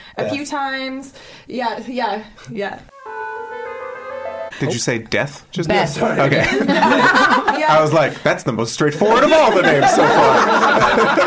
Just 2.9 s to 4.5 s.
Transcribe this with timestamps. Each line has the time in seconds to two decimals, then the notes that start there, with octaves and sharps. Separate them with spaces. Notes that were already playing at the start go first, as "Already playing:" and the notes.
2.91 C#5
2.99 C5
3.06 A4 B4
3.21 A4
3.36 A#4
3.51 A4 B4
3.65 G#4 C5
3.80 G4 B4
3.95 G#4 C5
4.10 A4 C#5
4.25 E5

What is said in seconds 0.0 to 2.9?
a Beth. few times. Yeah, yeah, yeah.